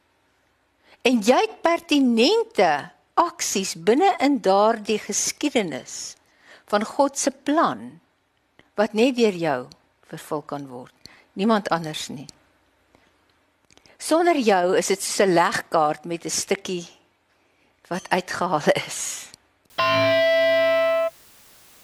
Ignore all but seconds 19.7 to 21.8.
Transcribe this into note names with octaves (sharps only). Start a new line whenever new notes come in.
E5 C6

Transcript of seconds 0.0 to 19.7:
En jy het pertinente aksies binne in daardie geskiedenis van God se plan wat net deur jou vervul kan word. Niemand anders nie. Sonder jou is dit so 'n legkaart met 'n stukkie wat uitgehaal is.